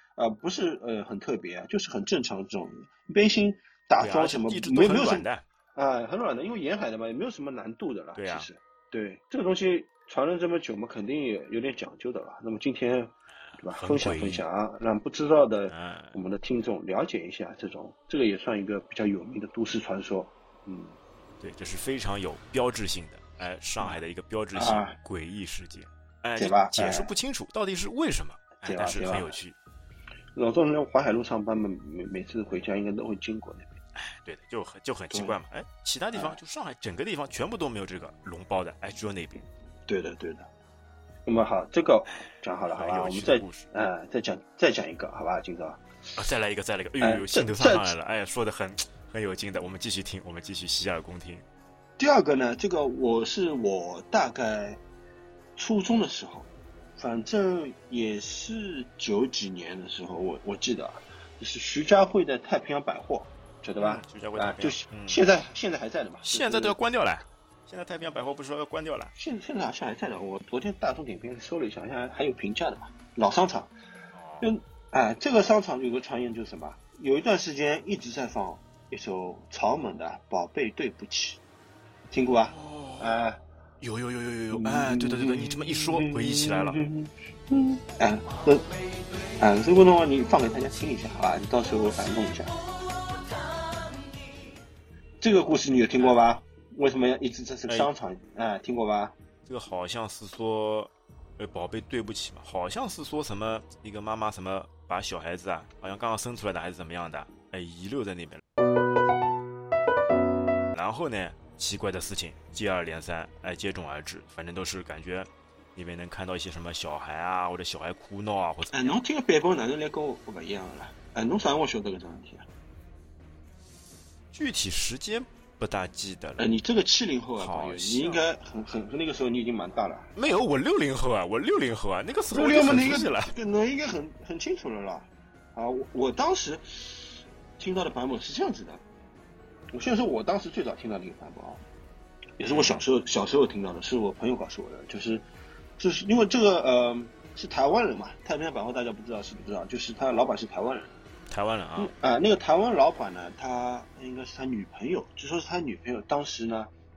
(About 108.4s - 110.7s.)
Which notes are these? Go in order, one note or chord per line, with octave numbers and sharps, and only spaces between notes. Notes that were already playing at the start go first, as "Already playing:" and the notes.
B2 B3 D5
B4
B4
F#5
A5
E5
B4
D5
F#2 F#3 B3 E5
E5